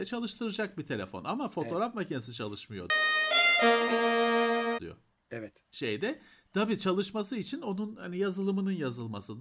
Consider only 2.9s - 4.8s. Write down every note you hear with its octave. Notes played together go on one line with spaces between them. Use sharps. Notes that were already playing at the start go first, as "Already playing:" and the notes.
Already playing: D#5
F5
A#3 D#5
A#3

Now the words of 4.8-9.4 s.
diyor Evet. şeyde. Tabii çalışması için onun hani yazılımının yazılması,